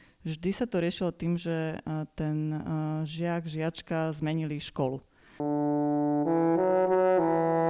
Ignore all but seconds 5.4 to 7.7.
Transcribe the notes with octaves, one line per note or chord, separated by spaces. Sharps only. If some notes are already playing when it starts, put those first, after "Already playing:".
Already playing: D3
E3
F#3
F#3
E3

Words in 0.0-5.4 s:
vždy sa to riešilo tým, že uh, ten uh, žiak, žiačka zmenili školu.